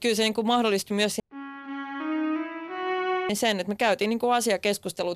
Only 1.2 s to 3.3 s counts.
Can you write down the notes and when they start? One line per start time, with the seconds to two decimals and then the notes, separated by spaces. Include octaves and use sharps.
1.32 C#4
1.67 C#4
2.01 D#4
2.36 E4
2.70 F#4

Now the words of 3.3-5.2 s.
sen, että me käytiin niin asiakeskustelu